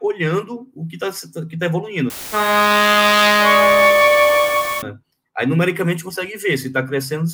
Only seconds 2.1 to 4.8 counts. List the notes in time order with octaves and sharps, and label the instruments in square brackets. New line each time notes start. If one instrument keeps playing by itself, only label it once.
[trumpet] G#3 [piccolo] D#6
[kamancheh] D5 [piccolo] C#6